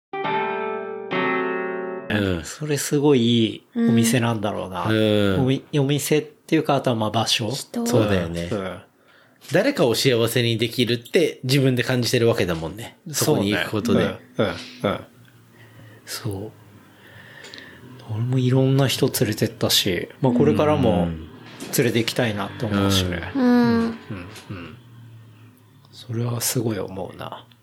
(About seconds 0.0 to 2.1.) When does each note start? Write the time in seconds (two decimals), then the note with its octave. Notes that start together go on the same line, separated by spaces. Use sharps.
0.13 G4
0.24 A#2 G3 A3 A4
1.11 C3 F#3 A3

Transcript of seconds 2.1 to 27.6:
うんそれすごいいいお店なんだろうな。うんおみお店っていうか、あとはまあ場所。人そうだよねうん。誰かを幸せにできるって自分で感じてるわけだもんね。そこに行くことで。そうねうん。うん。うんそう。俺もいろんな人連れてったし、まあこれからも連れて行きたいなって思うしね。うん。それはすごい思うな。